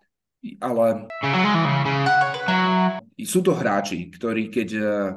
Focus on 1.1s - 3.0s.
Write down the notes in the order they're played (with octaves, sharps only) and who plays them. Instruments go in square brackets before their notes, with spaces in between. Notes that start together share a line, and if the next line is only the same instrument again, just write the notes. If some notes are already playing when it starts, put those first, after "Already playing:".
Already playing: [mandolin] E5
[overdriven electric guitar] C#3
F#3
G#3
E3
C#3
C#3
[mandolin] F#5
C#5
B4
[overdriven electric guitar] F#3 [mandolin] E4